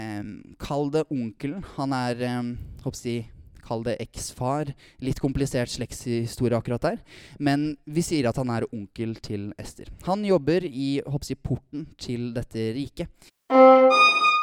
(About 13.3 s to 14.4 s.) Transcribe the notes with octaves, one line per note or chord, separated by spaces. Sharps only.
C4
D#6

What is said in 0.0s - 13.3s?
Kall det onkelen. Han er eh, jeg, Kall det eksfar. Litt komplisert slektshistorie akkurat der. Men vi sier at han er onkel til Ester. Han jobber i hoppsi, porten til dette riket,